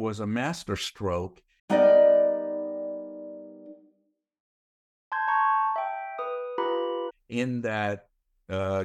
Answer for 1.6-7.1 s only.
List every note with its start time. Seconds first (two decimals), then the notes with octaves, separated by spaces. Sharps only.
1.70 G3 B3 D#4 A#4 D5 D#5
5.12 A5 C6 G6 G#6
5.28 A5 A#5 C#6 G6
5.76 E5 G5
6.19 B4 D#6
6.58 F4 G4 B4 A#5 B5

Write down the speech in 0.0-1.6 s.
was a masterstroke